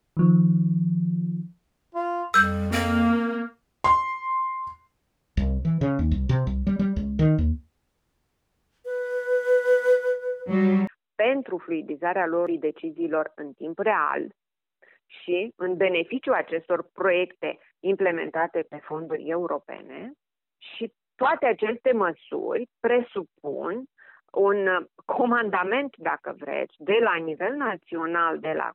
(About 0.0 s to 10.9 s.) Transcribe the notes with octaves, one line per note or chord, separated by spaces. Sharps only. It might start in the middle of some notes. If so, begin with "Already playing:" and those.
D#3 F3
F4
F2 G3 E6 G6
A#3 C4
C6
C2
E3
C#3
D#2
C2
C3
C2
G3
G3
C#2
D#3
D#2
B4
F#3 G3